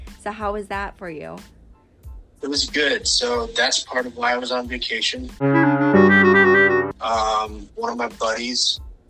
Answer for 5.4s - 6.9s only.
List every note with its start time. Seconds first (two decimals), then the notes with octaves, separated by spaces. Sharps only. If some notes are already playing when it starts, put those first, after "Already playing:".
Already playing: C#3 C#4
5.53 E4
5.63 D4
5.79 D4
5.93 G2 G3 F#4
6.09 G4
6.24 F#4
6.34 G4
6.44 F#4
6.54 G4
6.69 F#4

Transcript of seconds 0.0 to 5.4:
So, how was that for you? It was good. So, that's part of why I was on vacation.